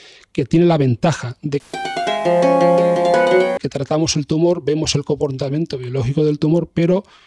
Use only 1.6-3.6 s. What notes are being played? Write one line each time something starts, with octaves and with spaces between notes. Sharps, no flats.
G5
F#5
F5
G#3 E5
F3
C#4
F3
G#3
F3
F5
B3 F#5
F#3 F#5
G5